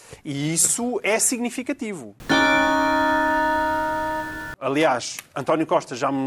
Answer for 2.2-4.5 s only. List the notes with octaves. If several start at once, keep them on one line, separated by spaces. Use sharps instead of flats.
C#4 D#4 G5 D6 F6 F#6 A6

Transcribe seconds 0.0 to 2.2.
E isso é significativo.